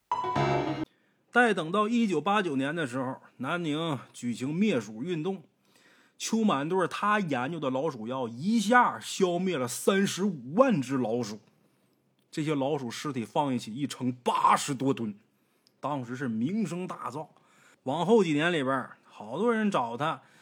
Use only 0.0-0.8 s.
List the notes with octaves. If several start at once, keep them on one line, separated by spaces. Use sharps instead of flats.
B5
F#4
C#2
D4
D#4